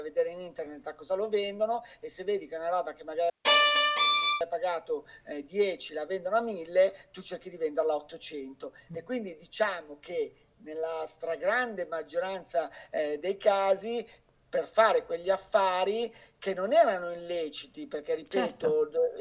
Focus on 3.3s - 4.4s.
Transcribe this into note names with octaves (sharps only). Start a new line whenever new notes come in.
D5
D6